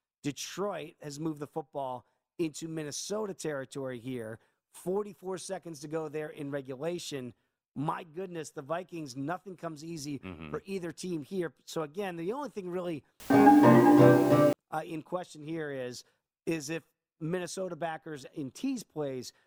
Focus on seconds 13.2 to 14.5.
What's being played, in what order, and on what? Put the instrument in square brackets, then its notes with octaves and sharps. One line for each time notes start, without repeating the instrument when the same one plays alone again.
[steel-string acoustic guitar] G2 D#3 G#3 [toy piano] C#4
[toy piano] D4
[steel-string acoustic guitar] C3 F3 A#3 D4 [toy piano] E4
[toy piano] F4
D4
[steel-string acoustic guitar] C3 E3 G3
D3 G3 C4